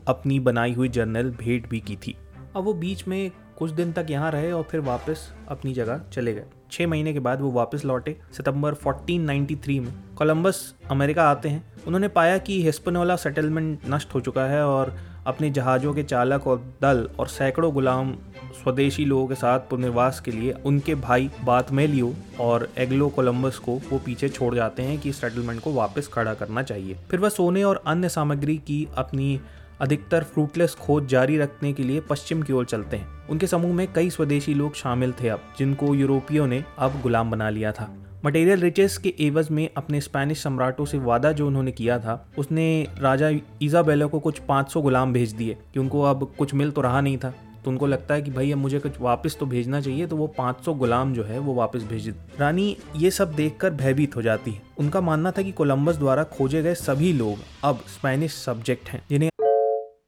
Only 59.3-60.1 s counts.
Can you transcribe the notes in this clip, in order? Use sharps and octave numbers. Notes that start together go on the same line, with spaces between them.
A4 C#5 F5